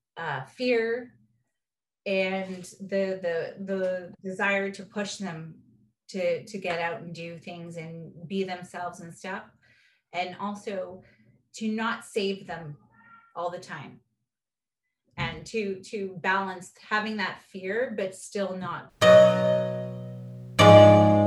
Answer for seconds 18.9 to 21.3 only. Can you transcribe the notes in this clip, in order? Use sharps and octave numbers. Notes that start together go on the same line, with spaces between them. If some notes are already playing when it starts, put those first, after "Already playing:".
B2 F#3 D#5
G#2 F3 G#3 D5